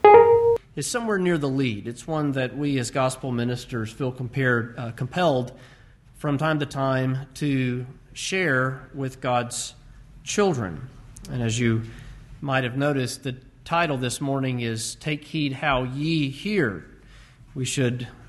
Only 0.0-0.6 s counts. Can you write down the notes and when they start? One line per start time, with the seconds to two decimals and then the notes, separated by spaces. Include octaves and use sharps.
0.05 G#4
0.14 A#4